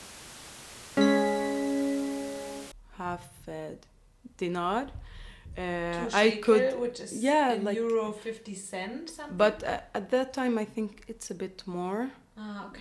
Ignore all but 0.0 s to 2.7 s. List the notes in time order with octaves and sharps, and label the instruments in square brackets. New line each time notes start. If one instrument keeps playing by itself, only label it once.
[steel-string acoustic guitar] G#3 [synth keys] C#4 B6